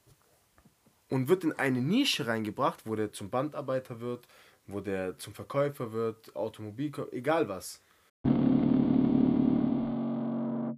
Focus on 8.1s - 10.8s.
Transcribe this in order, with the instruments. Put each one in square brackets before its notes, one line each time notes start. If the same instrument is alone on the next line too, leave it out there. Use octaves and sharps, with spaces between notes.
[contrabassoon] D1 [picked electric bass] C#3 A#3 C4